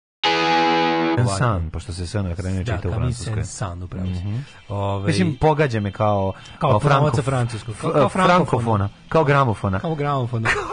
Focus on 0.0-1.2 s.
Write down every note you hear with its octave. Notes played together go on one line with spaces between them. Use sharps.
E3 G#4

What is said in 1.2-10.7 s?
Sensan, pošto se sve na kraju Da, čita u Camille francuskoj. Saint-Saëns, upravo si. Mhm. Ovaj, Mislim, pogađa me kao, Kao franko- pravaca francuskog, kao- kao frankofona, kao gramofona. Kao gramofona,